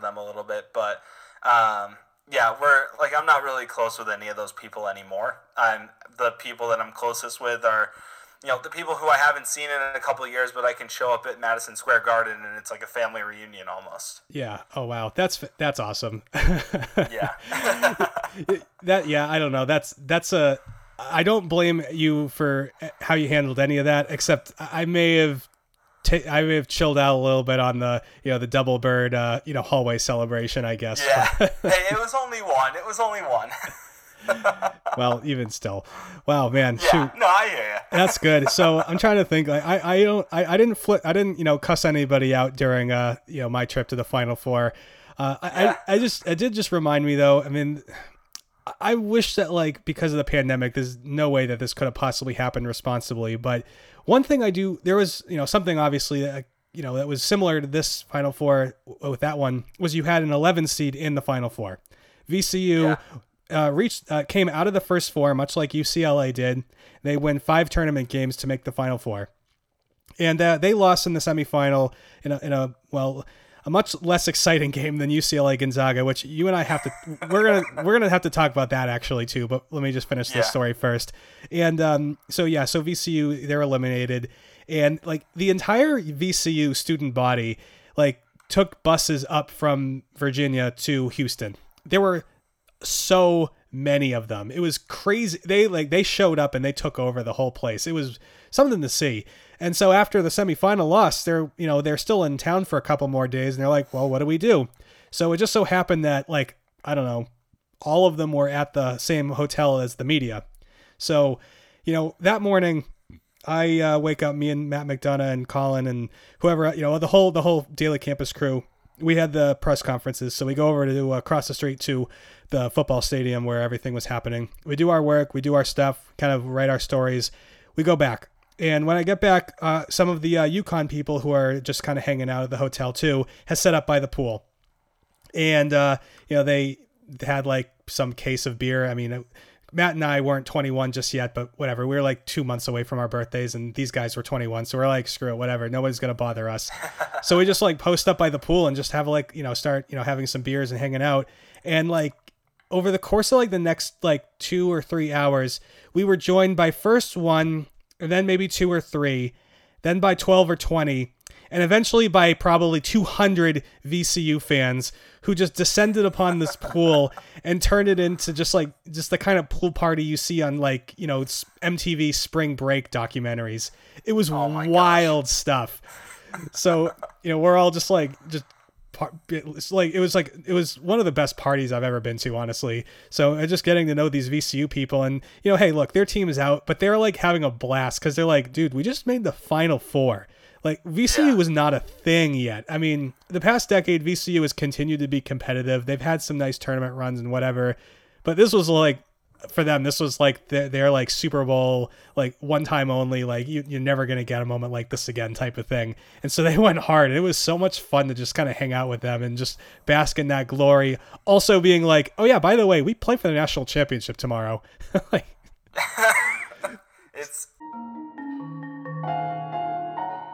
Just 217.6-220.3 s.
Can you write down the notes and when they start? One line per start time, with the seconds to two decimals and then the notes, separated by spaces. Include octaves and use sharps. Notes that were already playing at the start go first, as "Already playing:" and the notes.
Already playing: D#4 A#5
217.73 A#3
217.95 D#4
218.18 C#4
218.40 D#3
218.63 C#4
218.85 D#3
219.03 F#5
219.07 D#3 F5 G#5
219.31 D#3
219.52 F4 F5 G#5
219.75 F4
219.97 C#5 F#5 A#5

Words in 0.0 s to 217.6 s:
them a little bit, but um, yeah, we're like I'm not really close with any of those people anymore. I'm the people that I'm closest with are you know the people who I haven't seen in a couple of years, but I can show up at Madison Square Garden and it's like a family reunion almost. yeah. Oh wow, that's that's awesome. Yeah. that yeah, I don't know. That's that's a I don't blame you for eh, how you handled any of that, except I may have. Ta I may have chilled out a little bit on the you know the double bird uh, you know hallway celebration I guess yeah. hey, it was only one. It was only one. well even still wow man yeah. shoot No, I hear you. That's good. So I'm trying to think. Like I, I don't, I, I didn't flip, I didn't, you know, cuss anybody out during, uh, you know, my trip to the Final Four. Uh, I, Yeah. I, I just, it did just remind me though. I mean, I wish that like because of the pandemic, there's no way that this could have possibly happened responsibly. But one thing I do, there was, you know, something obviously that. You know that was similar to this Final Four with that one was you had an 11 seed in the Final Four. VCU uh, reached uh, came out of the first four, much like UCLA did. They win five tournament games to make the Final Four, and uh, they lost in the semifinal in a, in a well a much less exciting game than UCLA Gonzaga, which you and I have to we're gonna we're gonna have to talk about that actually too. But let me just finish this story first. And um, so yeah, so VCU they're eliminated, and like the entire VCU student body like took buses up from Virginia to Houston. There were so many of them. It was crazy. They like they showed up and they took over the whole place. It was something to see. And so after the semifinal loss, they're you know they're still in town for a couple more days, and they're like, well, what do we do? So it just so happened that like I don't know, all of them were at the same hotel as the media. So you know that morning. I uh, wake up, me and Matt McDonough and Colin and whoever you know the whole the whole Daily Campus crew. We had the press conferences, so we go over to uh, across the street to the football stadium where everything was happening. We do our work, we do our stuff, kind of write our stories. We go back, and when I get back, uh, some of the uh, UConn people who are just kind of hanging out at the hotel too has set up by the pool, and uh, you know they had like some case of beer. I mean. Matt and I weren't 21 just yet, but whatever. We were like two months away from our birthdays, and these guys were 21. So we're like, screw it, whatever. Nobody's gonna bother us. so we just like post up by the pool and just have like you know start you know having some beers and hanging out. And like over the course of like the next like two or three hours, we were joined by first one, and then maybe two or three, then by 12 or 20, and eventually by probably 200 VCU fans who just descended upon this pool and turned it into just like just the kind of pool party you see on like you know MTV Spring Break documentaries. It was oh my wild stuff. So you know we're all just like just. Par- It's like it was like it was one of the best parties I've ever been to, honestly. So uh, just getting to know these VCU people, and you know, hey, look, their team is out, but they're like having a blast because they're like, dude, we just made the final four. Like VCU Yeah. was not a thing yet. I mean, the past decade, VCU has continued to be competitive. They've had some nice tournament runs and whatever, but this was like for them. This was like their, their like Super Bowl, like one time only. Like you, you're never gonna get a moment like this again, type of thing. And so they went hard. It was so much fun to just kind of hang out with them and just bask in that glory. Also being like, oh yeah, by the way, we play for the national championship tomorrow. like, It's